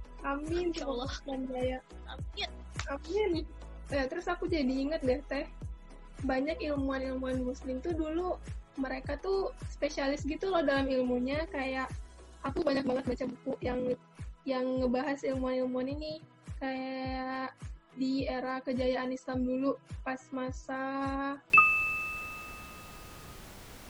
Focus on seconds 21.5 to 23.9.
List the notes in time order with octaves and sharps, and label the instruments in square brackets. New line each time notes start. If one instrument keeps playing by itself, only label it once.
[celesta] D#6 E7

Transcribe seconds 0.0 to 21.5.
amin ya Allah. Dan jaya. Amin. Amin. Nah, terus aku jadi inget deh teh. Banyak ilmuwan-ilmuwan muslim tuh dulu mereka tuh spesialis gitu loh dalam ilmunya kayak aku banyak banget baca buku yang yang ngebahas ilmuwan-ilmuwan ini. Kayak di era kejayaan Islam dulu pas masa